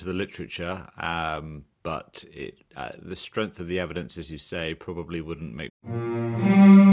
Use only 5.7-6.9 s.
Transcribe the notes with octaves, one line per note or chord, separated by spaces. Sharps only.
A#2
G3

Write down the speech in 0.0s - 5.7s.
the literature, um, but it, uh, the strength of the evidence, as you say, probably wouldn't make